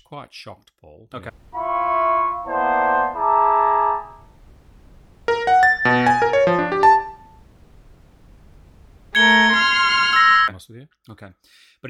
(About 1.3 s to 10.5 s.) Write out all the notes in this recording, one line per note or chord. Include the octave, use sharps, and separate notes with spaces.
E4 F4 E5 B5 C#6
A#3 B3 E4 C5 D5 A5
E4 G#4 G5 A5 A#5 D6
A#4
F#5
A6
B2
G#5
A#4
C#5
F3
D4
G4
A5
A3 A#4 G#6 C#7 G7
C6 F6
E6 A#6